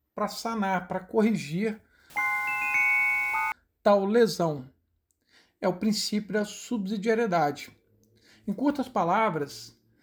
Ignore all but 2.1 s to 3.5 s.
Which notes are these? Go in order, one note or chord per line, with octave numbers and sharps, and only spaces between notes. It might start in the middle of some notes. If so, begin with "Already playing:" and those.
G#5 C6 F#6 C7
E7
D#7
C#7
A5 D#6 F#6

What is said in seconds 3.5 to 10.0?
tal lesão. É o princípio da subsidiariedade. Em curtas palavras,